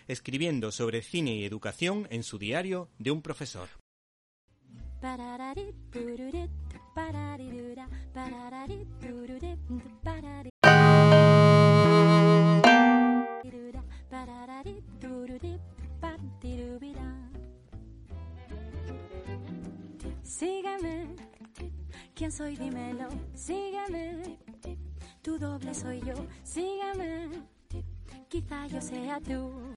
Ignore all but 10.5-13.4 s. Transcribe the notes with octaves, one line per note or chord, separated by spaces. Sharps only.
A2 D#3 G#3 G4 D#5 F#5
D#4
E3 E4 G#4
A#3 B3 G4 A5